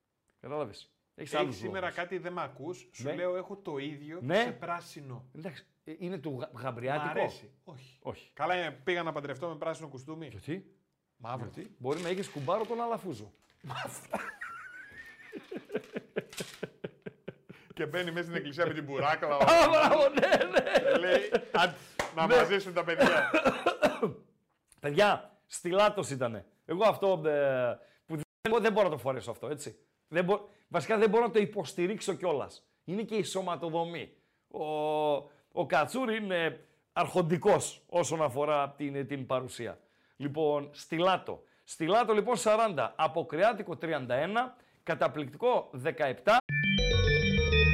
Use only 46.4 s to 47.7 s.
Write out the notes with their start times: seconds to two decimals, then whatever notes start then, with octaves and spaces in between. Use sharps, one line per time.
46.49 D3
46.64 G3
46.78 F#1 B4
46.91 F#2 A#4
47.04 D3 A4
47.17 A#4
47.22 G3
47.37 D#2 A#4
47.52 D#3 A4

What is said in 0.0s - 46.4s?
Κατάλαβες. Έχεις Έχεις άλλους σήμερα λόγους. κάτι δεν με ακούς. Σου Ναι. λέω έχω το ίδιο Ναι. σε πράσινο. Εντάξει, ε, είναι του γα- Μ' γαμπριάτικο; αρέσει. Όχι. Όχι. Καλά είναι, πήγα να παντρευτώ με πράσινο κουστούμι. Γιατί; Μαύρο. Γιατί. Μπορεί να έχεις κουμπάρο τον αλαφούζο. Και μπαίνει μέσα στην εκκλησία με την μπουράκλα. Α, μπράβο, ναι, ναι. και λέει «Άντε, να μαζίσουν τα παιδιά. Παιδιά, στυλάτος ήτανε. Εγώ αυτό ε, που δεν, εγώ δεν μπορώ να το φορέσω αυτό, έτσι. Δεν μπο- βασικά δεν μπορώ να το υποστηρίξω κιόλας. Είναι και η σωματοδομή. Ο, ο Κατσούρ είναι αρχοντικός όσον αφορά την, την παρουσία. Λοιπόν, στυλάτο. Στυλάτο λοιπόν 40, αποκριάτικο 31, καταπληκτικό 17,